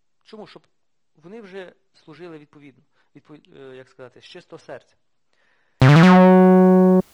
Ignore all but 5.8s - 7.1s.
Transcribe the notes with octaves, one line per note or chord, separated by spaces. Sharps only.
C3
D3
E3
F#3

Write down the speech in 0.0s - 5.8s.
Чому? Щоб вони вже служили відповідно, відповід, е, як сказати, з чистого серця.